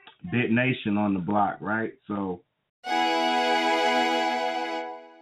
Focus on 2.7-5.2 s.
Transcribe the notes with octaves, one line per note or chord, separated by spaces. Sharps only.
B3 E4 G#4 F#5